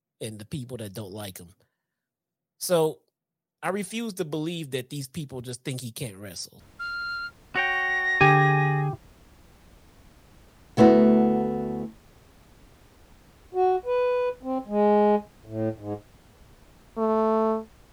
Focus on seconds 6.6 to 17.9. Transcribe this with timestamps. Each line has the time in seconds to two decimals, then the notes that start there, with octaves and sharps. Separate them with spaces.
6.79 F6
7.55 F#4 C#5 G5 A#6
8.21 D3 G4 G#4 G#5
10.77 D2 A3 B3 E4 F#4
13.54 F#4
13.86 B4
14.43 C4
14.67 G#3
15.46 A2
15.78 G#2
16.98 A3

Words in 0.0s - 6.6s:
and the people that don't like him. So I refuse to believe that these people just think he can't wrestle.